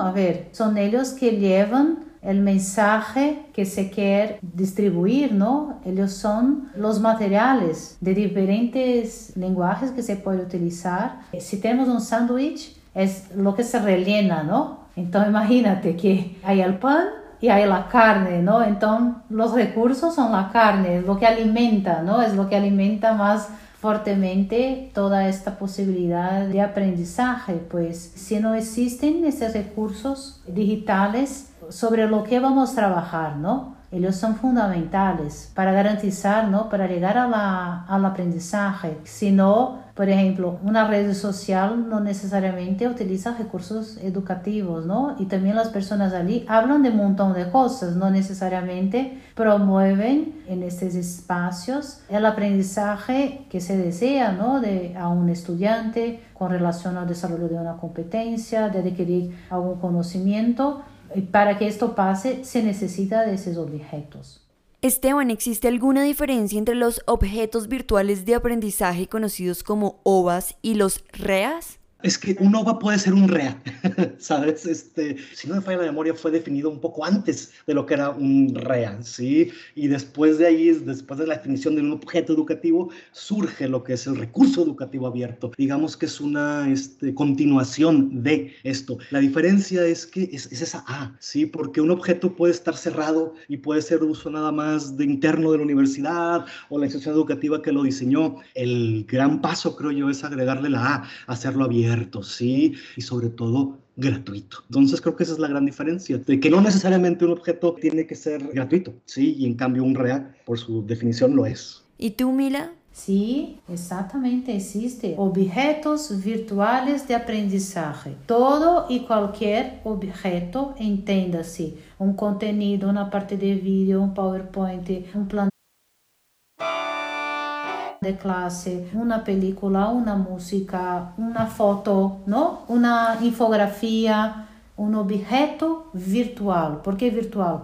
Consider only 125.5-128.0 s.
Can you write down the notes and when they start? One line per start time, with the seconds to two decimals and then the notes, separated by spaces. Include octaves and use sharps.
126.60 A2 F#3 D4 E5 D6
127.63 G2 A#2 F#4